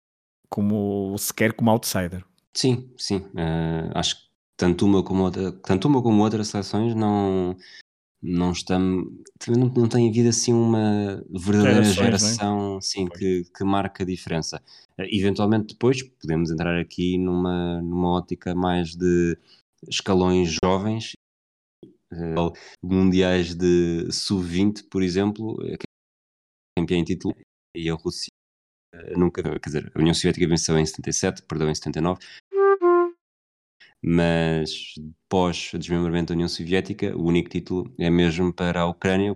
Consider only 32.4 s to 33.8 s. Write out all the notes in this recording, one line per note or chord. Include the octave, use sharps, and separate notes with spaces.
G4
F4